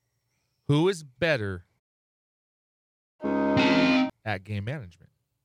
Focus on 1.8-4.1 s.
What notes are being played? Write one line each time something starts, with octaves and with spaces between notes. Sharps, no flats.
C#2 D#4
C4 A5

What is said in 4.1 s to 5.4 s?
at game management,